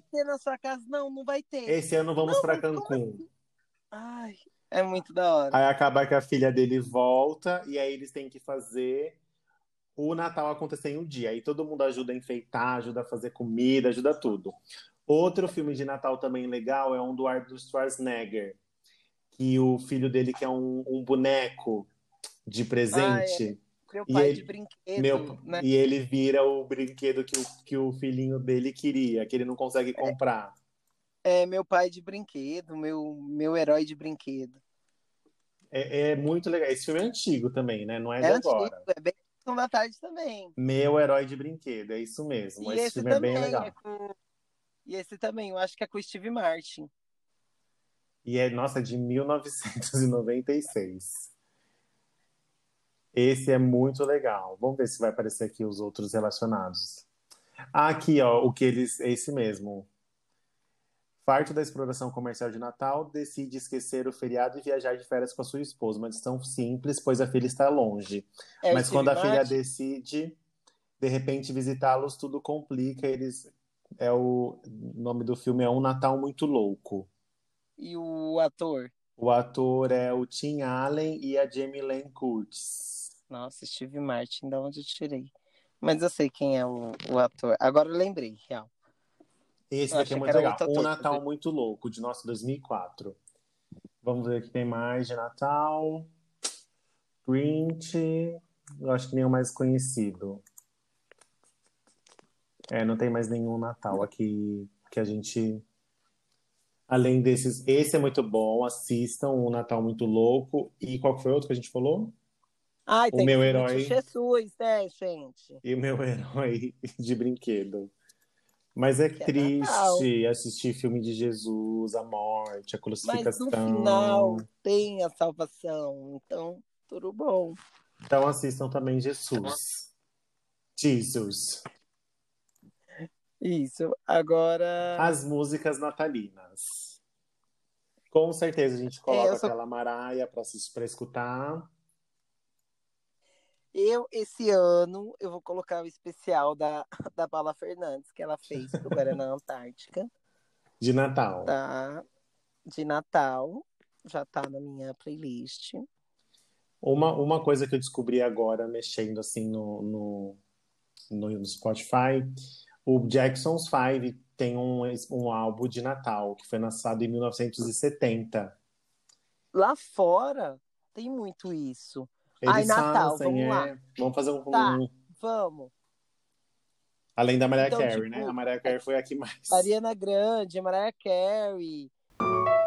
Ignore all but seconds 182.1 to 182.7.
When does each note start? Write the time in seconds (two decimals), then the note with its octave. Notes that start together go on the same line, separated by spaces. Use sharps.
182.20 A2 F#3 D6
182.33 C#6
182.46 E5